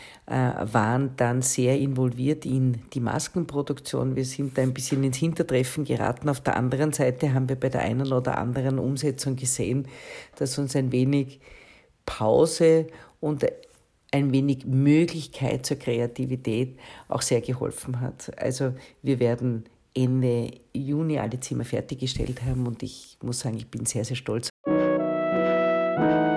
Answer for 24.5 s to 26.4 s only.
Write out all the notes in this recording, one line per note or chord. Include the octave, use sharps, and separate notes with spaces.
D#3 F#3 B3 D#4 C#5
E5
F#3 B3 E4
E3 A3 D#4 F#5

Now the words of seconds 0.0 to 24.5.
äh, waren dann sehr involviert in die Maskenproduktion. Wir sind da ein bisschen ins Hintertreffen geraten. Auf der anderen Seite haben wir bei der einen oder anderen Umsetzung gesehen, dass uns ein wenig Pause und ein wenig Möglichkeit zur Kreativität auch sehr geholfen hat. Also wir werden Ende Juni alle Zimmer fertiggestellt haben und ich muss sagen, ich bin sehr, sehr stolz